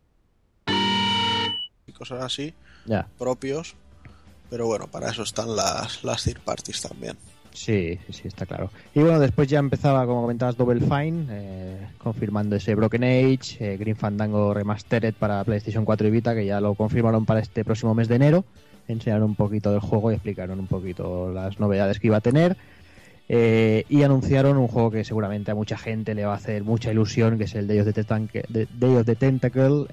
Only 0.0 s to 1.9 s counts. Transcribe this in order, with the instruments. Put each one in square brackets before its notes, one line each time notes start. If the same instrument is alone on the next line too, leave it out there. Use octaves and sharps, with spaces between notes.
[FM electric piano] G2 A#2 [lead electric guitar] A4 A#4 [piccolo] F#7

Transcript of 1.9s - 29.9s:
y cosas así ya propios, pero bueno, para eso están las, las third parties también. Sí, sí está claro. Y bueno después ya empezaba como comentabas Double Fine eh, confirmando ese Broken Age eh, Green Fandango Remastered para PlayStation 4 y Vita que ya lo confirmaron para este próximo mes de enero. Enseñaron un poquito del juego y explicaron un poquito las novedades que iba a tener. Eh, y anunciaron un juego que seguramente a mucha gente le va a hacer mucha ilusión, que es el Day of the, Day of Tentacle